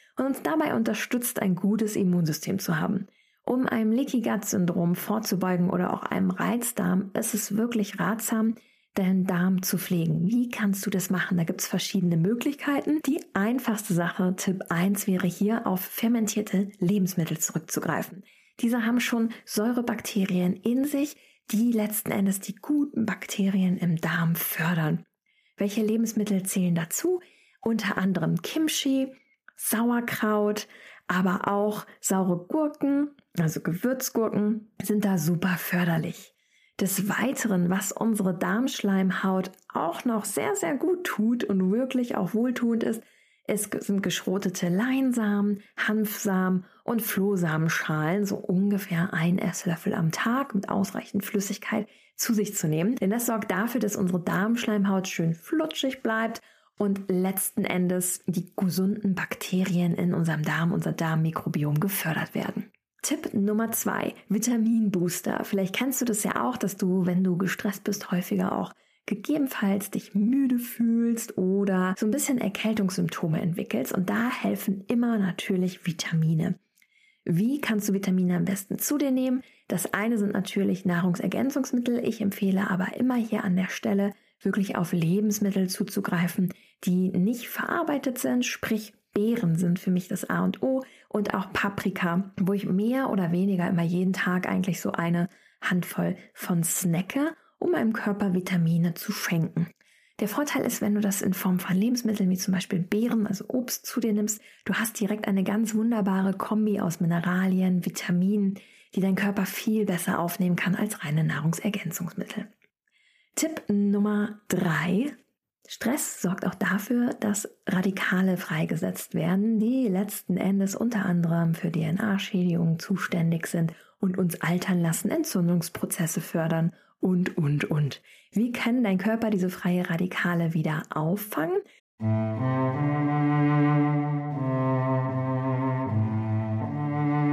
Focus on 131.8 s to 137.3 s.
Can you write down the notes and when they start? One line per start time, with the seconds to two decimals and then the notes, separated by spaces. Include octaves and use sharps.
132.02 A2
132.40 C3
132.79 D3
134.35 C3
135.12 C3
135.90 A2
136.67 D3